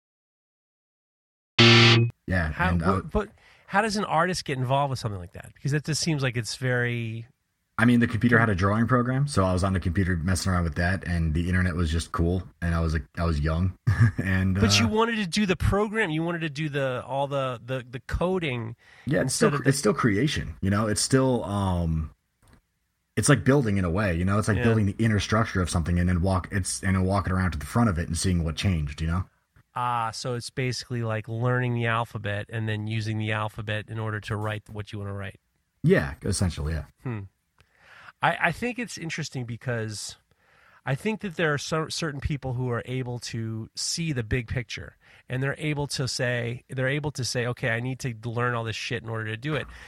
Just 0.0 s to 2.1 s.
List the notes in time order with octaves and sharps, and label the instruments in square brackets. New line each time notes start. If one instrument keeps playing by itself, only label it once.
[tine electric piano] A#2 [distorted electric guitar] E3 G3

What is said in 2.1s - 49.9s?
Yeah, How, uh, but, but how does an artist get involved with something like that? Because that just seems like it's very I mean, the computer had a drawing program, so I was on the computer messing around with that, and the internet was just cool, and I was like, I was young, and But uh, you wanted to do the program. You wanted to do the all the the, the coding. yeah, it's still the- it's still creation, you know, it's still um, it's like building in a way, you know, it's like Yeah. building the inner structure of something, and then walk it's and then walking around to the front of it and seeing what changed, you know. Ah, so it's basically like learning the alphabet and then using the alphabet in order to write what you want to write. Yeah, essentially, yeah. I, I think it's interesting because I think that there are certain people who are able to see the big picture and they're able to say they're able to say okay I need to learn all this shit in order to do it.